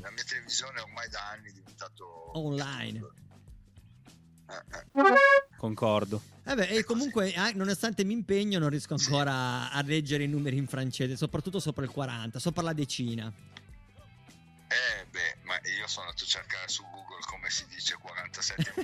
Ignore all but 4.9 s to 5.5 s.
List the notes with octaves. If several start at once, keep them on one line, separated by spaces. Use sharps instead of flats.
C#4
G4
B3
C#5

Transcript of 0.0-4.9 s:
La mia televisione ormai da anni è diventato online. Eh, eh.